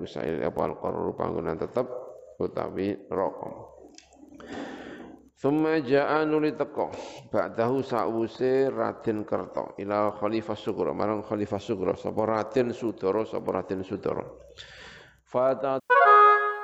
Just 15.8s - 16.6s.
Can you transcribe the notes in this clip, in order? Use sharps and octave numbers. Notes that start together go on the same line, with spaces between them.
B4
C#5
F5
G#4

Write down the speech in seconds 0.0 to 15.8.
gusail apa al qarru panggonan tetep utawi rokok. Thumma ja'a nuli teko ba'dahu sa'wuse Raden Kerto ila Khalifah Sugro marang Khalifah Sugro sapa Raden Sudoro sapa Raden Sudoro Fata